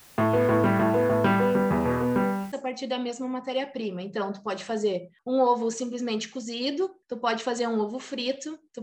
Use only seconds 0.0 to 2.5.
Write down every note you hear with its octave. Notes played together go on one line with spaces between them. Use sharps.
A2
B3
A2
G3
A2
B3
A2
G3
B3
G3
E2
B2
B3
G3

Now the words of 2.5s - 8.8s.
a partir da mesma matéria-prima. Então, tu pode fazer um ovo simplesmente cozido, tu pode fazer um ovo frito, tu